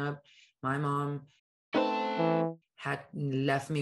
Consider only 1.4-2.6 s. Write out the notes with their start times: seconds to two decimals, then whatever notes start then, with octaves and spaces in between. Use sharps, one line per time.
1.74 A3 C4 C#4 D#4 B4 C5 A5
2.18 E3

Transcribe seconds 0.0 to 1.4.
up, my mom